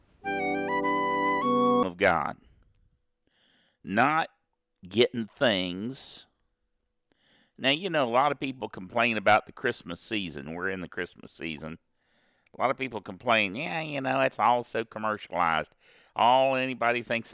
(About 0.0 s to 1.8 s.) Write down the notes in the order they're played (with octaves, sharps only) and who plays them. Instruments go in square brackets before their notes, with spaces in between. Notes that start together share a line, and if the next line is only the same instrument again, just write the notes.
[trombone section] G2 E3 B3 D4 G4 [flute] G5
[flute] F#5
G5
B5
B5
[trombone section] C#3 G3 B3 [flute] C#6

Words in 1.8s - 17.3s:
of God, not getting things. Now, you know, a lot of people complain about the Christmas season. We're in the Christmas season. A lot of people complain, yeah, you know, it's all so commercialized. All anybody thinks